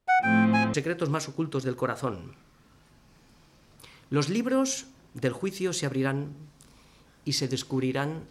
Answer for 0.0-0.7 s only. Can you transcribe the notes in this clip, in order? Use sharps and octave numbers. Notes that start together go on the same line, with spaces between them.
F#5
A2 F3 A3 C4 G5
G#5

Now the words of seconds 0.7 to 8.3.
secretos más ocultos del corazón. Los libros del juicio se abrirán y se descubrirán